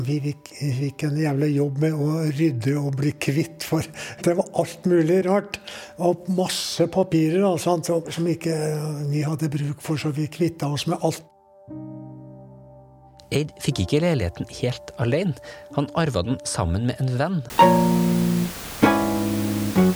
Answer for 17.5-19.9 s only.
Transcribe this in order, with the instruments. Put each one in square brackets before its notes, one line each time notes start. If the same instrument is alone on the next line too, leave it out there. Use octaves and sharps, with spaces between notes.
[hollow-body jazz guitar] A#2 F3 C#5 A#5
G#2 C#4 E4 B4 D5 G#5
F#2 F#3